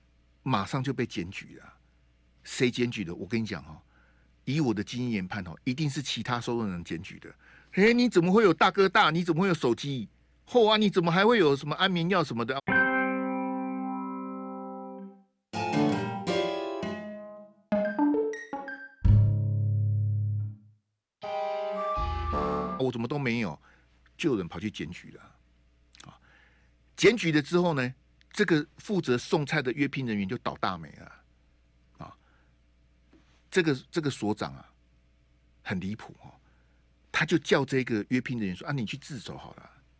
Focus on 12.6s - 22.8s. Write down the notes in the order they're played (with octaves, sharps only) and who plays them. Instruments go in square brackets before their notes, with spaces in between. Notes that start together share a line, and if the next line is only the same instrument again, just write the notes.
[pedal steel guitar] G3 C4 G6
[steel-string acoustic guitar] A2 F3 G#5 A5
D3 E3 A3 B3 C#4
A#2 G3
E4 F4 G4 G#4 C#5 D5
G#3
[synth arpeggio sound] G#3
G6
D4
A4
A#6
C#4
G6
[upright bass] G#2 C#3
[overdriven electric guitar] G3 G5 [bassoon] G#3
[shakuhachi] D6
[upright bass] A1 D#2 [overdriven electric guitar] F4 G#5
[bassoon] D2 [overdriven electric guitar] F#3 G#3 [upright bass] B3